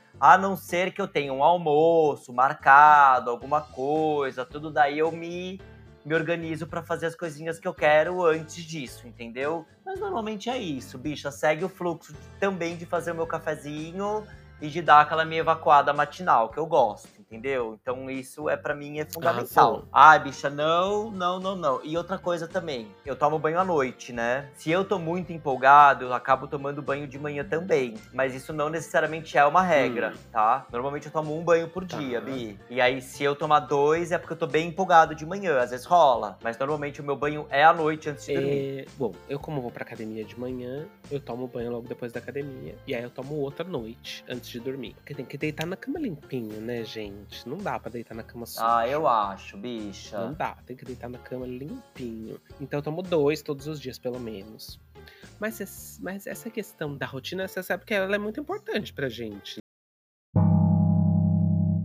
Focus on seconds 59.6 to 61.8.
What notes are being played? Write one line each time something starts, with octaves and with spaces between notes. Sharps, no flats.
G2 E3 G#3